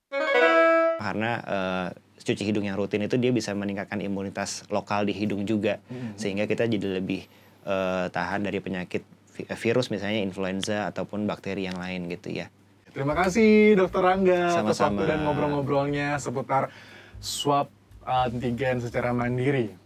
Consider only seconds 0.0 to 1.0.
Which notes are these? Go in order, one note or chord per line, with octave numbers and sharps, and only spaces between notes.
C#4
D#4
C#5
B3
E4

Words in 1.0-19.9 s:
Karena eh, cuci hidung yang rutin itu dia bisa meningkatkan imunitas lokal di hidung juga, sehingga kita jadi lebih eh, tahan dari penyakit vi- virus misalnya influenza ataupun bakteri yang lain gitu ya. Terima kasih Dokter Rangga atas Sama-sama. waktu dan ngobrol-ngobrolnya seputar swab antigen secara mandiri.